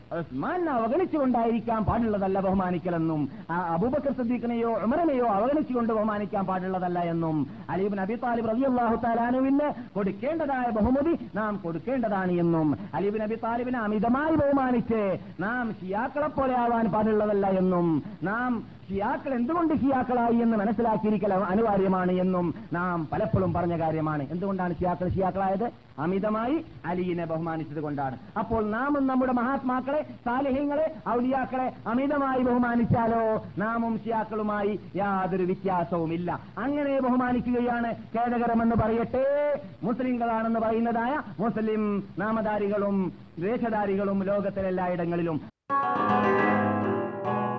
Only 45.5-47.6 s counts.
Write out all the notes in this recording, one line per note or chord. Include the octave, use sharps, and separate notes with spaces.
C#4
B3
G#2 E3 G#3 A#3
G#3 B3
D#4 G4
G#2 D#3 G#3 E4 G#4
A#2 G3
B2 G#3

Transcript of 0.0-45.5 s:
ഉസ്മാനെ അവഗണിച്ചുകൊണ്ടായിരിക്കാൻ പാടുള്ളതല്ല ബഹുമാനിക്കലെന്നും ആ അബൂബക്കർ സിദ്ദീഖിനെയോ ഉമറിനെയോ അവഗണിച്ചുകൊണ്ട് ബഹുമാനിക്കാൻ പാടുള്ളതല്ല എന്നും അലീബ് നബി താലിബ് റബി അള്ളാഹു താലാനുവിന് കൊടുക്കേണ്ടതായ ബഹുമതി നാം കൊടുക്കേണ്ടതാണ് എന്നും അലീബ് നബി താലിബിനെ അമിതമായി ബഹുമാനിച്ച് നാം ഷിയാക്കളെ പോലെ ആവാൻ പാടുള്ളതല്ല എന്നും നാം ഷിയാക്കൾ എന്തുകൊണ്ട് ഷിയാക്കളായി എന്ന് മനസ്സിലാക്കിയിരിക്കൽ അനിവാര്യമാണ് എന്നും നാം പലപ്പോഴും പറഞ്ഞ കാര്യമാണ്. എന്തുകൊണ്ടാണ് ഷിയാക്കൾ ഷിയാക്കളായത് അമിതമായി അലിയിനെ ബഹുമാനിച്ചത് കൊണ്ടാണ്. അപ്പോൾ നാമും നമ്മുടെ മഹാത്മാക്കളെ സാലിഹ്യങ്ങളെ ഔലിയാക്കളെ അമിതമായി ബഹുമാനിച്ചാലോ? നാമും ഷിയാക്കളുമായി യാതൊരു വ്യത്യാസവുമില്ല. അങ്ങനെ ബഹുമാനിക്കുകയാണ് ഖേദകരമെന്ന് പറയട്ടെ. മുസ്ലിങ്ങളാണെന്ന് പറയുന്നതായ മുസ്ലിം നാമധാരികളും വേഷധാരികളും ലോകത്തിലെല്ലായിടങ്ങളിലും.